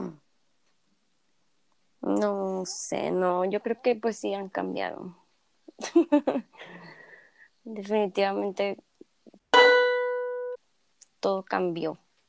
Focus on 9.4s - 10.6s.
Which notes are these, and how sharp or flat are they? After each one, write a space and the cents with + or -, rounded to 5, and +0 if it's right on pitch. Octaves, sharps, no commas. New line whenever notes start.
B4 +0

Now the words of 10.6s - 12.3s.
todo cambió.